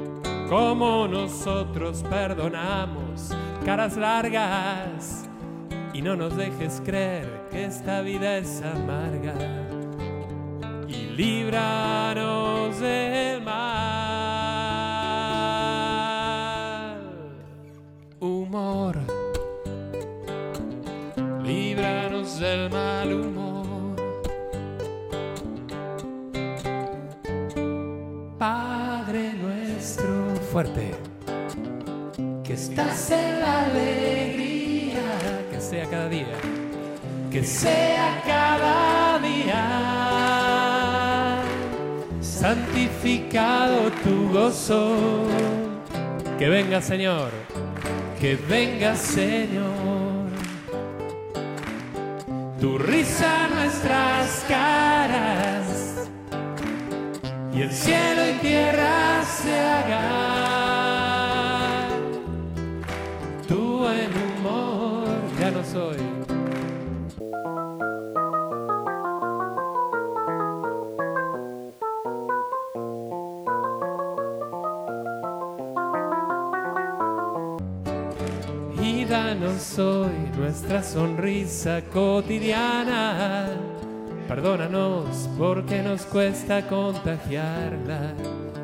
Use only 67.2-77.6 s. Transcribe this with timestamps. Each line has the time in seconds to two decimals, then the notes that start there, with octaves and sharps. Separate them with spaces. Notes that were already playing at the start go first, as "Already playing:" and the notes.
Already playing: A2
67.33 F5
67.45 E3
67.57 E5
67.80 A2 F5
68.16 E3 D#5
68.33 D#5
68.51 A#2 D5
68.69 G#4
68.86 F3 G4
69.04 F4
69.22 A#2 F4
69.40 F#4
69.57 F3 C5
69.75 B4
69.92 A2 A#4
70.16 A4
70.27 E3
70.40 G#4
70.63 A2 A#4
70.99 E3 C#5
71.16 C5
71.34 B2
71.81 A4
72.05 B2 A#4
72.29 B4
72.52 C5
72.75 A#2
73.11 F3
73.46 A#2 B4
73.64 C5
73.82 F3 C#5
73.99 C#5
74.17 A#2 C#5
74.41 D5
74.53 F3
74.64 D#5
74.88 A#2 F5
75.06 F5
75.23 F3 E5
75.41 C5
75.59 C3
75.76 F4
75.93 F3 D#4
76.12 E4
76.30 C3 F4
76.53 F#4
76.65 F3
76.76 F#4
77.00 A2 E4
77.18 F4
77.35 E3